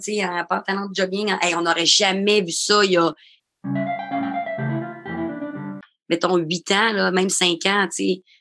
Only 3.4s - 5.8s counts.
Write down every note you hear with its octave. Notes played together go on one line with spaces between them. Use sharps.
C#3 G3 C#4
E5
F5
G5
A2 G3 C#4 F5
G5
F5
E5
C#3 E3 A3 G4
E4
F4
F2 E3 G3 A#3 G4
E4
D4
D4
D3 G3 D4